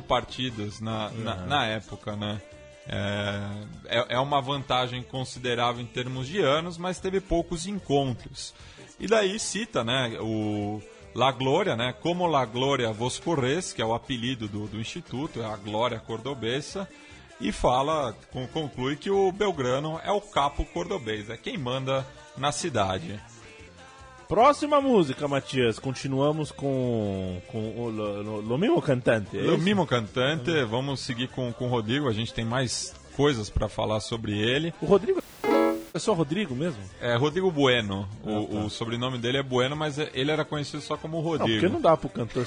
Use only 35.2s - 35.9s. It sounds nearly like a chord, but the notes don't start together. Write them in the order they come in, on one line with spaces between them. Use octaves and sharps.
G#4 A#3 E4 C#5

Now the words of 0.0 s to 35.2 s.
partidas na, na, na época, né? É, é, é uma vantagem considerável em termos de anos, mas teve poucos encontros. E daí cita, né, o La Glória, né, como La Glória vos corres, que é o apelido do, do instituto, é a Glória Cordobesa, e fala, con- conclui que o Belgrano é o capo cordobês, é quem manda na cidade. Próxima música, Matias. Continuamos com, com o lo, lo- lo mesmo cantante. é O isso? Mimo Cantante, vamos seguir com, com o Rodrigo, a gente tem mais coisas para falar sobre ele. O Rodrigo